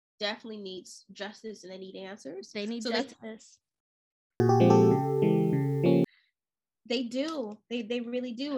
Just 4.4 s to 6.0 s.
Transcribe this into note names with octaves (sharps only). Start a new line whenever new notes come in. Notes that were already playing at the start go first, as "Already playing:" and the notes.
Already playing: A#2 F#4 G#4
G4
F3 G#3 C4
G4 A4
C#3
E3 G#3
C#3
F3 A#3 C#4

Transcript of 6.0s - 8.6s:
They do. They they really do.